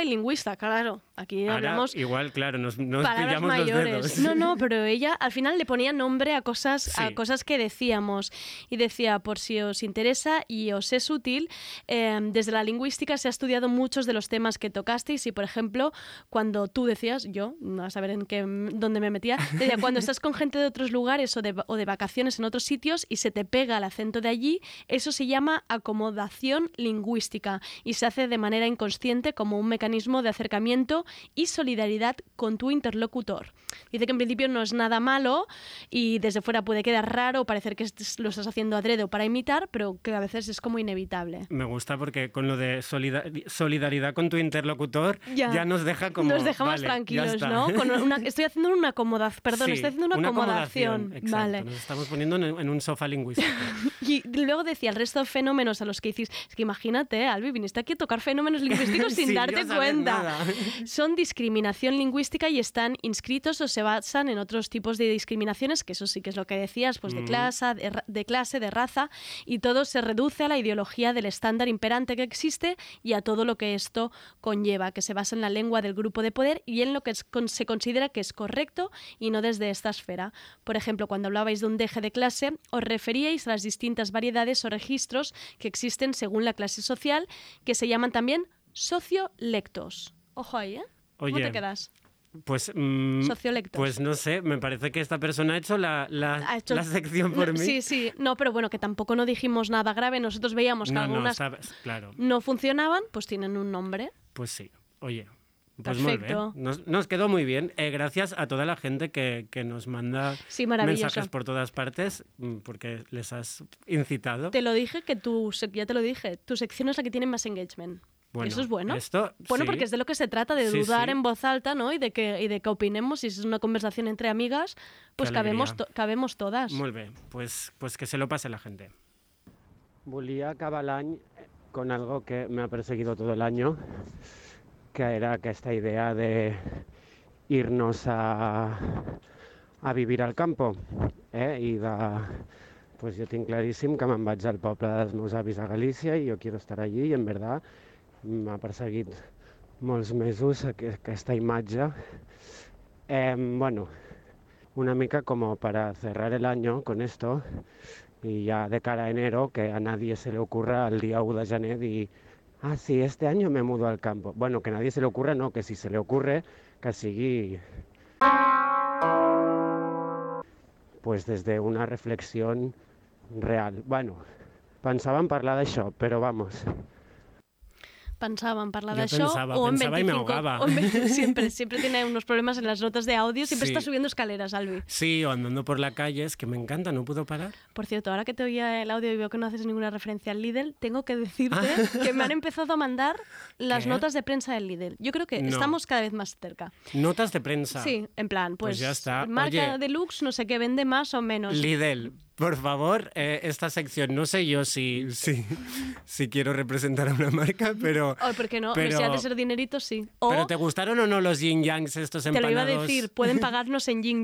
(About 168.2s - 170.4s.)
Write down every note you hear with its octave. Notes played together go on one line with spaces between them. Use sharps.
C4 C#4
E3